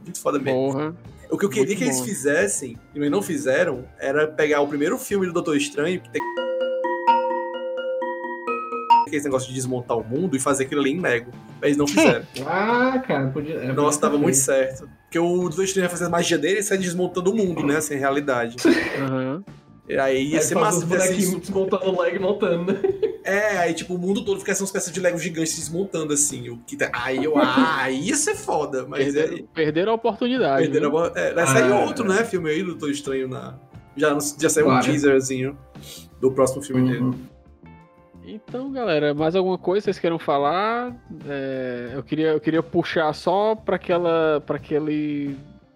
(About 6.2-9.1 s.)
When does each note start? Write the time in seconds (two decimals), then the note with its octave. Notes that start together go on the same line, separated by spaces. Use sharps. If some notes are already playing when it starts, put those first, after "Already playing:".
Already playing: F4
6.37 C5
6.61 C5
6.84 F4
7.07 C5 A#5
7.30 F4
7.54 C5
7.77 C5
8.02 F4
8.24 F4
8.47 A#4
8.72 A#4
8.90 A#5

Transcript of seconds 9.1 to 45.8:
aquele negócio de desmontar o mundo, e fazer aquilo ali em Lego. Mas eles não fizeram. Ah, cara, podia. é, Nossa, podia tava muito certo. Porque o Doutor Estranho ia fazer a magia dele e sair desmontando o mundo, né? Sem realidade. Aham. E aí ia Aí ser massa os ter assim, bonequinhos desmontando o Lego e montando, né? É, aí tipo, o mundo todo ficasse uma espécie de Lego gigante se desmontando assim. O que tá- Aí eu. Ah, aí ia ser foda. Mas é. Perderam, perderam a oportunidade. Perderam viu? a- é, vai sair Ah, outro, né? Filme aí do Doutor Estranho na. Já, já saiu um Claro. teaserzinho do próximo filme dele. Uhum. Então, galera, mais alguma coisa vocês queiram falar? É, eu, queria, eu queria puxar só para aquela, para aquele